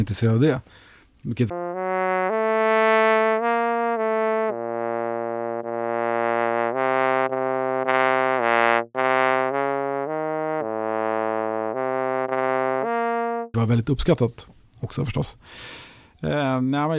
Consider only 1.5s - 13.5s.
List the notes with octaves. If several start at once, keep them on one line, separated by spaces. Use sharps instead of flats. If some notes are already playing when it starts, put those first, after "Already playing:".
Already playing: F3
F#3
A3
A#3
A3
A#2
A#2
C3
C3
C3
A#2
C3
C#3
D#3
A2
C3
C3
A#3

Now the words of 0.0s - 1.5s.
intresserad av det. Vilket